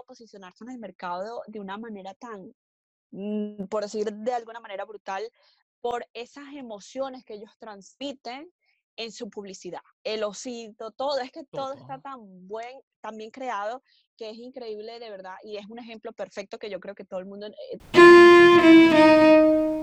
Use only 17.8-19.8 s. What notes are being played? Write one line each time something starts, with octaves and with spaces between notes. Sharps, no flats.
F4
E4
D#4